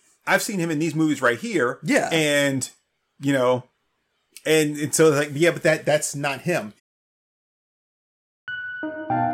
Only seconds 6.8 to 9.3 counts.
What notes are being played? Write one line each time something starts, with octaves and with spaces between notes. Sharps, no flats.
F#6
D#4
B2 F5 G5 A5